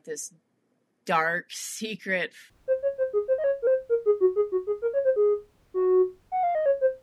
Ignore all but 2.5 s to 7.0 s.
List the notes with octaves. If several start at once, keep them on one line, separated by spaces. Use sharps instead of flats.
C5
C#5
C5
G#4
C5
D#5
C#5
A#4
C5
A#4
G#4
F#4
G#4
F#4
G#4
A#4
C#5
C5
G#4
F#4
F#5
F5
D#5
C#5
C5